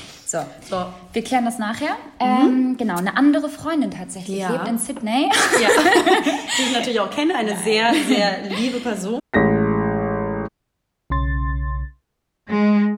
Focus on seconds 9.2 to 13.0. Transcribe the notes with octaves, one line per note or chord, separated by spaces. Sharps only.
A1 G#3 A#6 B6
B1 C#3 C#4 C6 A6
G#3